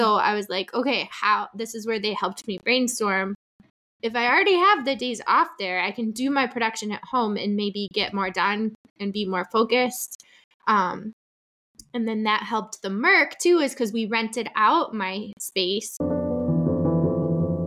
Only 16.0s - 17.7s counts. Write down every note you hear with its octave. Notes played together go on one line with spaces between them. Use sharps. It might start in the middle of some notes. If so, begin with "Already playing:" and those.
Already playing: F2 B3 D4
D4
B3
E3
F2
E3
F2
E3
F2